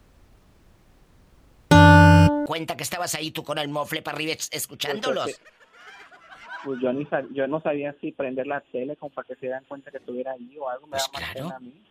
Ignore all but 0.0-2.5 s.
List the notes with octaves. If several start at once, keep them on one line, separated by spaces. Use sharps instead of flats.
F#2 E3 D4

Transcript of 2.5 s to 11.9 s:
cuenta que estabas ahí tú con el mofle para arriba es- escuchándolos? Pues, Pues yo ni sab- yo no sabía si prender la tele como para que se dieran cuenta que estuviera ahí o algo, me Pues da más claro. pena a mí.